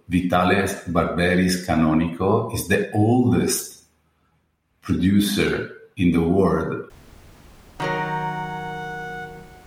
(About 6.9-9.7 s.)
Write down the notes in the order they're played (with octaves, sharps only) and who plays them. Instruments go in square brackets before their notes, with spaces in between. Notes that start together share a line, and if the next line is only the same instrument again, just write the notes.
[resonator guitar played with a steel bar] D#3 F#3 A#4 [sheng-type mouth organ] F#5